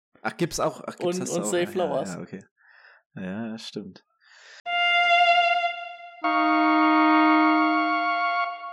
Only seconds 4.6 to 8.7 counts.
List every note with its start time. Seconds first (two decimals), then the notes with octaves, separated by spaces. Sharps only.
4.70 F5
6.24 D#4 F5 C#6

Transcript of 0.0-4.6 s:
Ach, Gibbs auch. Ach, Gibbs und, und Safe Flowers. Ja, ja, okay. Ja, stimmt.